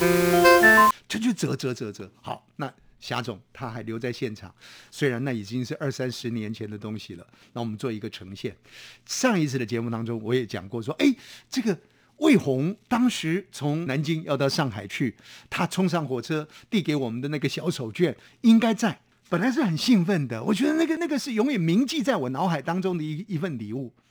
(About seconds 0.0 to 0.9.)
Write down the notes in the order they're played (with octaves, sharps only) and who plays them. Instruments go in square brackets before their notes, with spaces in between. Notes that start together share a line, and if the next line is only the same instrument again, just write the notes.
[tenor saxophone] F3 [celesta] F#4
[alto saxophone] F4
[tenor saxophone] C5
[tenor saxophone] A3 [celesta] A6
[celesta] C6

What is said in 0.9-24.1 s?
就去折折折折。好，那霞总他还留在现场，虽然那已经是二三十年前的东西了。那我们做一个呈现。上一次的节目当中，我也讲过说，哎，这个魏红当时从南京要到上海去，他冲上火车递给我们的那个小手绢，应该在。本来是很兴奋的，我觉得那个那个是永远铭记在我脑海当中的一一份礼物。